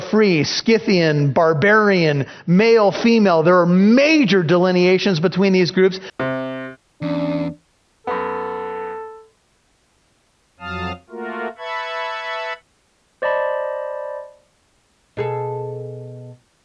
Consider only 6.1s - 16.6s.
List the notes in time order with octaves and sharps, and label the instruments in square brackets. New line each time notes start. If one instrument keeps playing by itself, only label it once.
[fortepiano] C3
[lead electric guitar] E2 [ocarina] C#4 [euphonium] D4
[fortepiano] F#2 B3 [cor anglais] A4
[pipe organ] F2 F#3 F5 A5 D#6 F6
A3 A#3 F4 F#4 A#4
B4 E5 A5 B5 C#6 G#6
[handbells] C5 D5 D#5 A5 B5
[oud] B2 G#4 A4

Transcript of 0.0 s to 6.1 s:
free, Scythian, barbarian, male, female. There are major delineations between these groups.